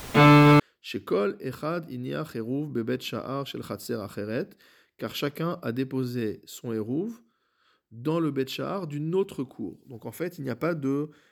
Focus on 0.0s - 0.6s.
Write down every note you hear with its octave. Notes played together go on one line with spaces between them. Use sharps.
D3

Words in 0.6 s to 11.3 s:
Chez Kol Echad Iniach hérouve Bebet Sha'ar Shel Acheret, car chacun a déposé son hérouve dans le Betchar d'une autre cour. Donc en fait, il n'y a pas de